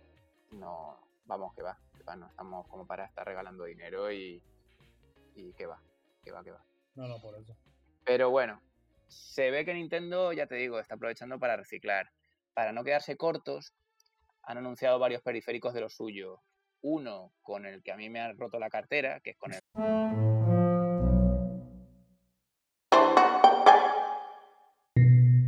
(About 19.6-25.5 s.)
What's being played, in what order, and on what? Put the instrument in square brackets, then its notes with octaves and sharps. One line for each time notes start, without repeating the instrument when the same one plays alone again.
[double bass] A3
A2
F3
B1
[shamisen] E3 D4 C5
F#4
G5
D5 G5 G#5
[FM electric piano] B2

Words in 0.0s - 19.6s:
No, vamos, que va no estamos como para estar regalando dinero y, y que va, que va, que va. No, no, por eso. Pero bueno, se ve que Nintendo, ya te digo, está aprovechando para reciclar. Para no quedarse cortos, han anunciado varios periféricos de lo suyo. Uno con el que a mí me ha roto la cartera, que es con el